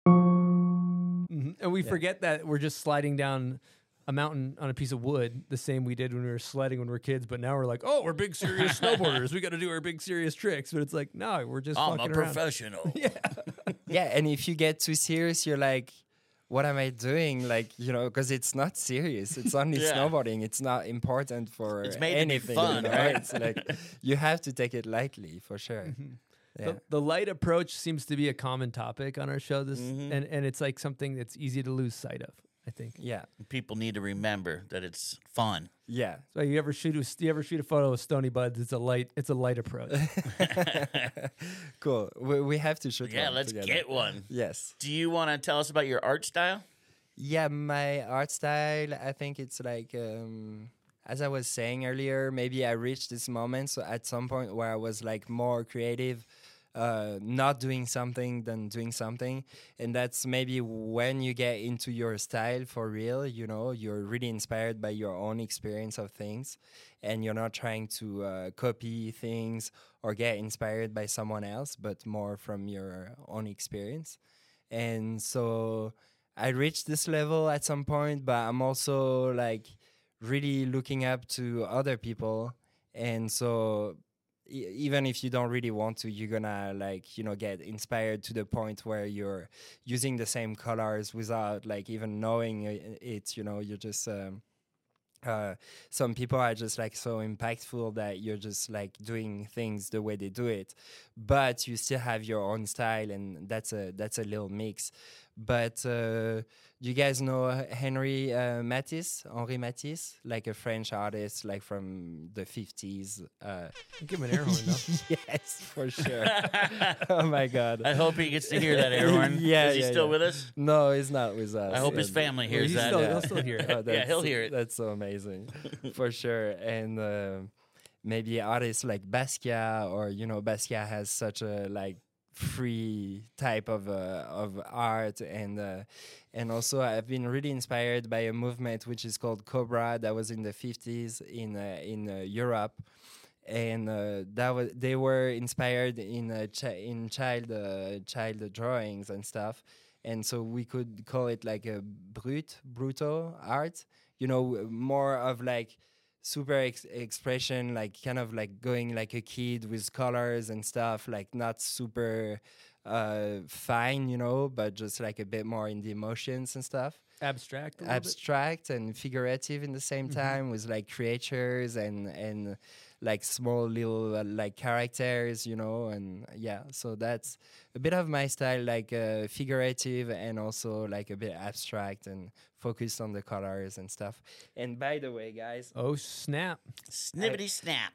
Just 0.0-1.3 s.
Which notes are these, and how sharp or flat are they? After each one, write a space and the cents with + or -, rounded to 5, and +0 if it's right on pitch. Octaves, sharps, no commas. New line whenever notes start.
F3 +20 C#6 +5